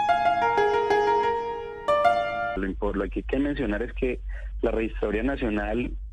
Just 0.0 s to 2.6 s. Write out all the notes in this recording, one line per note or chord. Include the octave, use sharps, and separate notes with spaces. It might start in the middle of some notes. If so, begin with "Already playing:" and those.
Already playing: G#5
F5
F5
A#4
G#4
A#4
G#4
A#4
A#4
D5
F5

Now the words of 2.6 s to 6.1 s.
Lo, lo que hay que mencionar es que la Registraduría Nacional